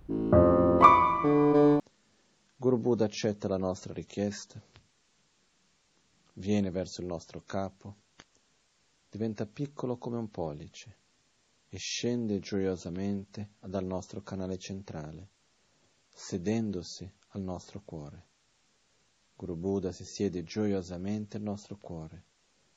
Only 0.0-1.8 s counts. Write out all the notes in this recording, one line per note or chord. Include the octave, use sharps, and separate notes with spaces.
A1
F2
B5 C#6 D6
D3
D3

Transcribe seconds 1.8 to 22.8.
Guru Buddha accetta la nostra richiesta, viene verso il nostro capo, diventa piccolo come un pollice e scende gioiosamente dal nostro canale centrale, sedendosi al nostro cuore. Guru Buddha si siede gioiosamente nel nostro cuore,